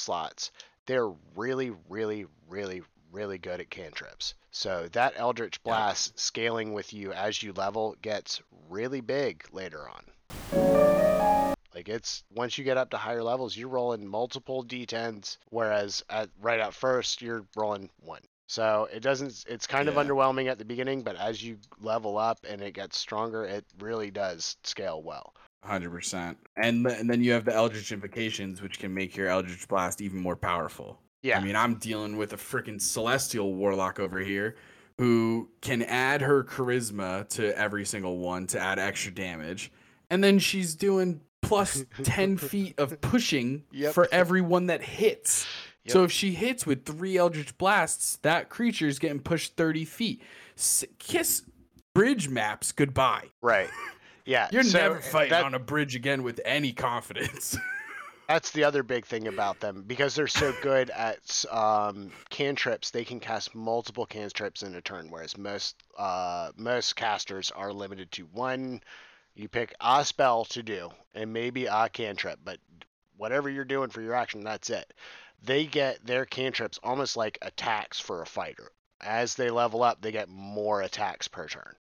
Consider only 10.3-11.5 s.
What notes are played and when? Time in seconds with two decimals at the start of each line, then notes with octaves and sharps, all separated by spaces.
10.52 A1 A2 F#3 A3 C#5
10.75 D5
10.97 D#5
11.20 G#5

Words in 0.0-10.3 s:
slots, they're really, really, really, really good at cantrips. So that Eldritch Blast scaling with you as you level gets really big later on.